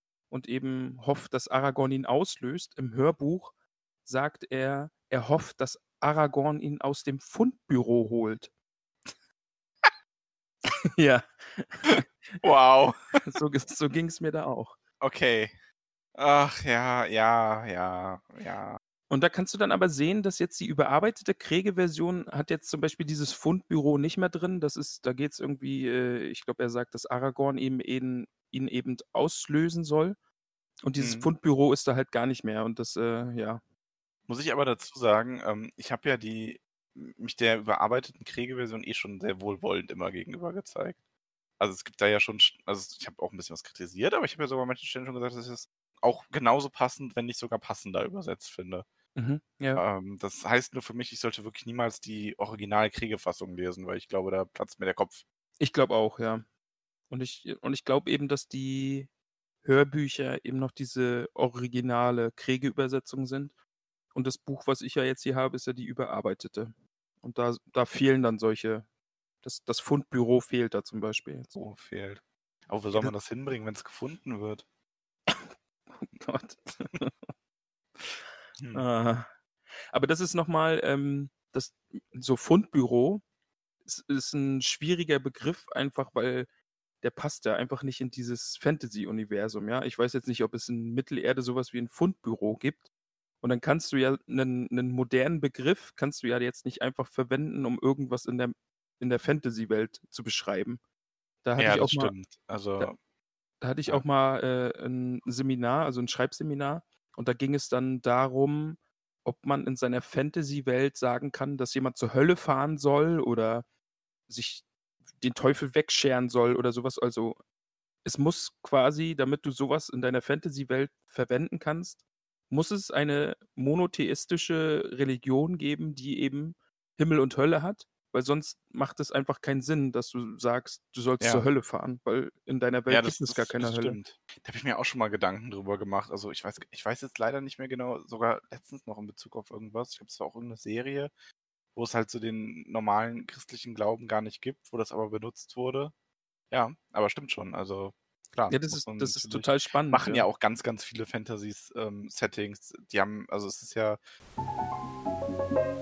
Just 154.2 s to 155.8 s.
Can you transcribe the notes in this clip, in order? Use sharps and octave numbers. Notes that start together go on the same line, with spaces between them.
C2 A5
G#5
C2 F#5 A5
G#5 C6
C3
F#2 E5 G#5
C#5
F#2
C#5
C#3
C5 D#5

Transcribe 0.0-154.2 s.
und eben hofft, dass Aragorn ihn auslöst. Im Hörbuch sagt er, er hofft, dass Aragorn ihn aus dem Fundbüro holt. ja. Wow. So, so ging es mir da auch. Okay. Ach ja, ja, ja, ja. Und da kannst du dann aber sehen, dass jetzt die überarbeitete Kriege-Version hat jetzt zum Beispiel dieses Fundbüro nicht mehr drin. Das ist, da geht es irgendwie, äh, ich glaube, er sagt, dass Aragorn eben ihn, ihn eben auslösen soll. Und dieses Mhm. Fundbüro ist da halt gar nicht mehr. Und das, äh, ja. Muss ich aber dazu sagen, ähm, ich habe ja die mich der überarbeiteten Kriegeversion eh schon sehr wohlwollend immer gegenüber gezeigt. Also es gibt da ja schon, sch- also ich habe auch ein bisschen was kritisiert, aber ich habe ja sogar an manchen Stellen schon gesagt, dass ich es auch genauso passend, wenn nicht sogar passender übersetzt finde. Mhm, ja. Ähm, das heißt nur für mich, ich sollte wirklich niemals die Original-Kriegefassung lesen, weil ich glaube, da platzt mir der Kopf. Ich glaube auch, ja. Und ich, und ich glaube eben, dass die Hörbücher eben noch diese originale Kriege-Übersetzung sind. Und das Buch, was ich ja jetzt hier habe, ist ja die überarbeitete. Und da, da fehlen dann solche, das, das Fundbüro fehlt da zum Beispiel jetzt. So fehlt. Aber wo soll man das hinbringen, wenn es gefunden wird? Oh Gott. Hm. Ah. Aber das ist nochmal, ähm, das, so Fundbüro ist, ist ein schwieriger Begriff, einfach weil der passt ja einfach nicht in dieses Fantasy-Universum, ja. Ich weiß jetzt nicht, ob es in Mittelerde sowas wie ein Fundbüro gibt. Und dann kannst du ja einen, einen modernen Begriff, kannst du ja jetzt nicht einfach verwenden, um irgendwas in der, in der Fantasy-Welt zu beschreiben. Da hatte ja, ich auch das mal, stimmt. Also, Ja. Da hatte ich auch mal äh, ein Seminar, also ein Schreibseminar, und da ging es dann darum, ob man in seiner Fantasy-Welt sagen kann, dass jemand zur Hölle fahren soll oder sich den Teufel wegscheren soll oder sowas. Also es muss quasi, damit du sowas in deiner Fantasy-Welt verwenden kannst, muss es eine monotheistische Religion geben, die eben Himmel und Hölle hat, weil sonst macht es einfach keinen Sinn, dass du sagst, du sollst Ja. zur Hölle fahren, weil in deiner Welt ja, gibt das, es das, gar keine das Hölle. Da habe ich mir auch schon mal Gedanken drüber gemacht. Also ich weiß, ich weiß jetzt leider nicht mehr genau, sogar letztens noch in Bezug auf irgendwas. Ich glaube, es war auch irgendeine Serie, wo es halt so den normalen christlichen Glauben gar nicht gibt, wo das aber benutzt wurde. Ja, aber stimmt schon. Also klar. Ja, das ist, das ist total spannend. machen ja auch ganz, ganz viele Fantasy-Settings. die haben, also es ist ja,